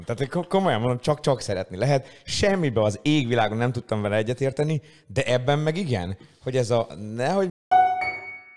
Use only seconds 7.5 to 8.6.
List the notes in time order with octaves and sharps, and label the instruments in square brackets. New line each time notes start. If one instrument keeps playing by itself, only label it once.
[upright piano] F#5
C#7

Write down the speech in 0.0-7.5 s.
Tehát ko- komolyan mondom, csak-csak szeretni lehet. Semmibe az égvilágon nem tudtam vele egyetérteni, de ebben meg igen, hogy ez a, nehogy